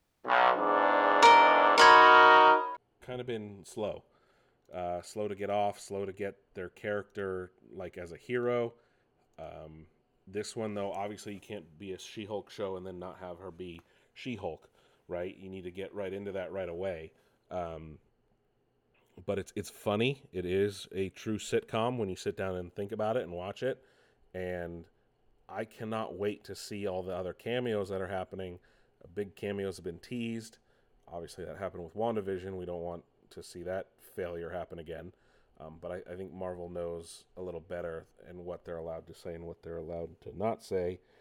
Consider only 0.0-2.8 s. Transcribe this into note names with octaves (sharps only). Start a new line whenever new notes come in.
B1
E2 G#2 D4
A#4 D#5
D#4 F#4 A#4 C#5 B5 C6